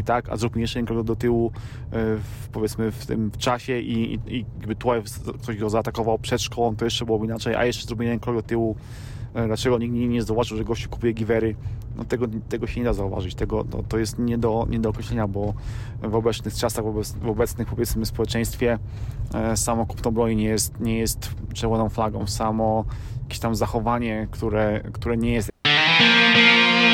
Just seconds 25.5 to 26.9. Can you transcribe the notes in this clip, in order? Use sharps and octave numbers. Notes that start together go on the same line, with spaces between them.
D3
D#3
E3
F3 A#3
F3 A#3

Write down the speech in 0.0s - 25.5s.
tak, a zróbmy jeszcze jeden krok do tyłu w, powiedzmy w tym czasie i, i, i gdyby tutaj ktoś go zaatakował przed szkołą, to jeszcze byłoby inaczej, a jeszcze zróbmy jeden krok do tyłu E, dlaczego nikt nie zauważył, że gościu kupuje giwery. No tego, tego się nie da zauważyć. Tego, to, to jest nie do, nie do określenia, bo w obecnych czasach, w obecnych powiedzmy społeczeństwie e, samo kupno broni nie jest, nie jest czerwoną flagą. Samo jakieś tam zachowanie, które, które nie jest